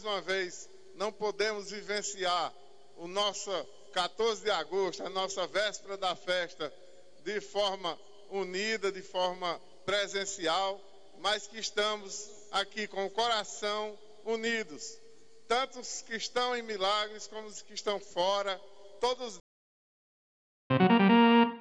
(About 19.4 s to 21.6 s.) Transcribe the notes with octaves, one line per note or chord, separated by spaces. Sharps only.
C3
F#3
A#3
G3
A#3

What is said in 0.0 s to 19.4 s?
uma vez não podemos vivenciar o nosso 14 de agosto, a nossa véspera da festa, de forma unida, de forma presencial, mas que estamos aqui com o coração unidos. Tanto os que estão em milagres como os que estão fora, todos